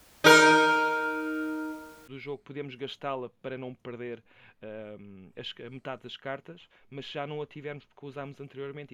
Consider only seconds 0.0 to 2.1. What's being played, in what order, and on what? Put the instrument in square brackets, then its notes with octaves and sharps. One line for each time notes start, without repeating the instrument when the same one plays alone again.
[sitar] D#4 A#4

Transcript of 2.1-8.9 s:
do jogo, podemos gastá-la para não perder hum, as- a metade das cartas, mas se já não a tivermos porque usámos anteriormente